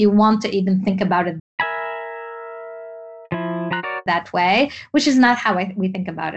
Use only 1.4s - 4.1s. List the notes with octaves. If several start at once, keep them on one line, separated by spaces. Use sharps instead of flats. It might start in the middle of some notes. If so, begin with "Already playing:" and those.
A#4 E5 G#5 B5
F3 E4
F3 F4 A#5 F#6
F#4 A#4 C#5 D5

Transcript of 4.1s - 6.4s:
that way, which is not how I, we think about